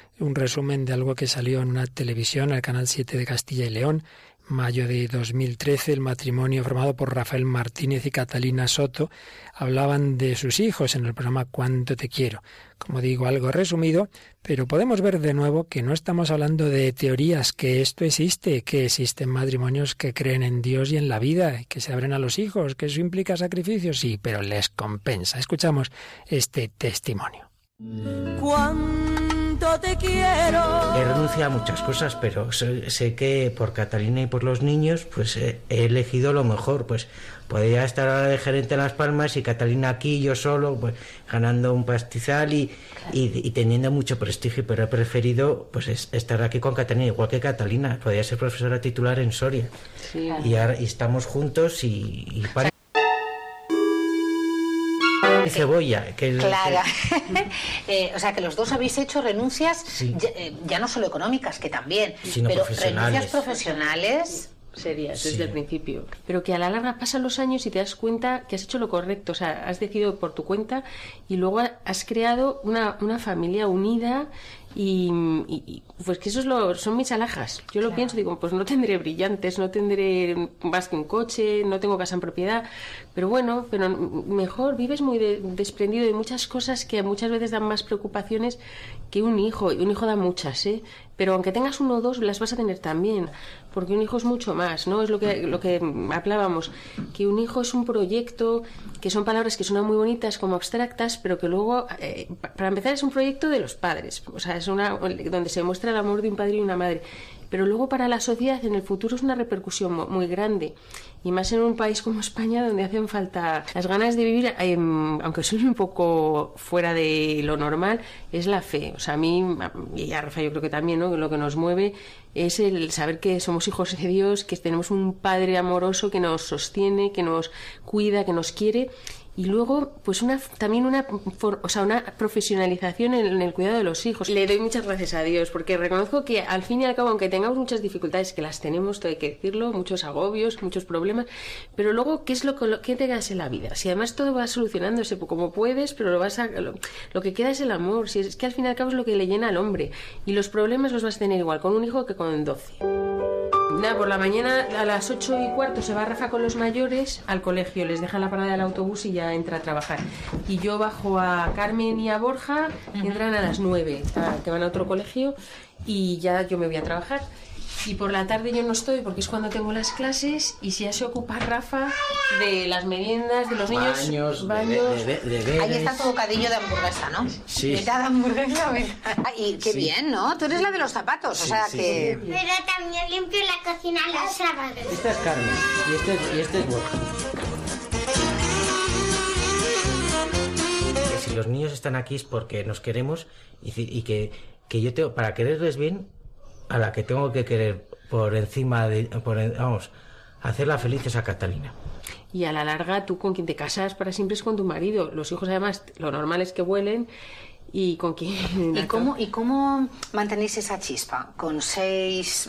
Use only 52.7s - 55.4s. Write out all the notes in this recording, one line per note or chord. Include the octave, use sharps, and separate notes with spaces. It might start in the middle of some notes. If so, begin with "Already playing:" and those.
A4 F#5 A5 A#5
E4 G4 G#4
E4 C#6 E6 F6
G3 B3 F#4 B4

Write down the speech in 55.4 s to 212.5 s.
y cebolla. Que claro. Eh, o sea que los dos habéis hecho renuncias eh, ya, no solo económicas, que también, pero renuncias profesionales serias desde el principio. Pero que a la larga pasan los años y te das cuenta que has hecho lo correcto. O sea, has decidido por tu cuenta y luego has creado una, una familia unida Y, pues que esos lo, son mis alhajas. Yo lo pienso, digo, pues no tendré brillantes, no tendré más que un coche, no tengo casa en propiedad, pero bueno, pero mejor, vives muy desprendido de muchas cosas que muchas veces dan más preocupaciones que un hijo. Y un hijo da muchas, ¿eh? Pero aunque tengas uno o dos, las vas a tener también, porque un hijo es mucho más, ¿no? Es lo que, lo que hablábamos, que un hijo es un proyecto, que son palabras que suenan muy bonitas como abstractas, pero que luego, eh, para empezar, es un proyecto de los padres, o sea, es una, donde se muestra el amor de un padre y una madre. Pero luego para la sociedad en el futuro es una repercusión muy grande y más en un país como España donde hacen falta las ganas de vivir, em, aunque soy un poco fuera de lo normal, es la fe. O sea, a mí y a Rafa yo creo que también, ¿no? Lo que nos mueve es el saber que somos hijos de Dios, que tenemos un Padre amoroso que nos sostiene, que nos cuida, que nos quiere y luego pues una también una o sea una profesionalización en, el cuidado de los hijos. Le doy muchas gracias a Dios porque reconozco que al fin y al cabo aunque tengamos muchas dificultades que las tenemos todo hay que decirlo muchos agobios muchos problemas pero luego qué es lo que te quedas en la vida si además todo va solucionándose como puedes pero lo vas a lo, lo, que queda es el amor. Si es que al fin y al cabo es lo que le llena al hombre y los problemas los vas a tener igual con un hijo que con doce Nada, por la mañana a las ocho y cuarto se va Rafa con los mayores al colegio, les deja la parada del autobús y ya entra a trabajar. Y yo bajo a Carmen y a Borja, entran a las nueve, que van a otro colegio, y ya yo me voy a trabajar. Y por la tarde yo no estoy porque es cuando tengo las clases y si ya se ocupa Rafa de las meriendas de los niños. Baños, de, Ahí está tu bocadillo de hamburguesa, ¿no? Sí. de hamburguesa. Y qué bien, ¿no? Tú eres la de los zapatos, o sea que... Pero también limpio la cocina los sábados. Esta es Carmen y este, y este es Borja. Que si los niños están aquí es porque nos queremos y, y que, que yo tengo, para quererles bien, a la que tengo que querer por encima de, por, vamos, hacerla feliz a Catalina. Y a la larga, tú con quien te casas para siempre es con tu marido. Los hijos, además, lo normal es que vuelen y con quién. ¿Y cómo, ¿Y cómo mantenéis esa chispa? Con seis,